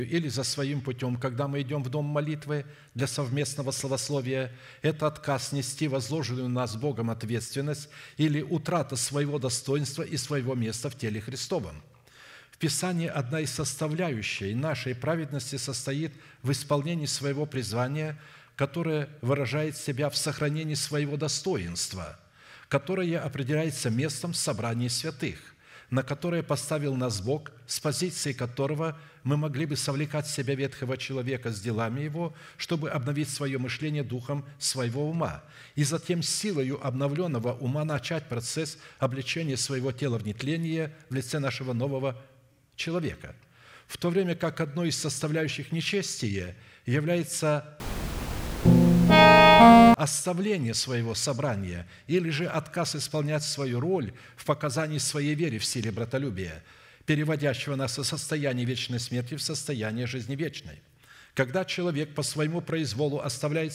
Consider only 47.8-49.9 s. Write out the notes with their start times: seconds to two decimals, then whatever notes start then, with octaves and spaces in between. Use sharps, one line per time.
48.65 B2 F3
49.10 A3 D#4 G#4
49.59 G3 A#3